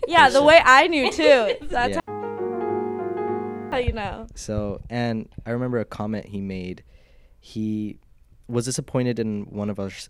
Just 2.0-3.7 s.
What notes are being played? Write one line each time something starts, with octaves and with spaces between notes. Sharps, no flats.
G#2 G#4
A#4
F#3 A#3 F#4
F4
G#4
G#2 F#4
F#3 A#3 F4
G#4
G#2 F#4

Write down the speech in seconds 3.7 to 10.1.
how you know. So, and I remember a comment he made. He was disappointed in one of our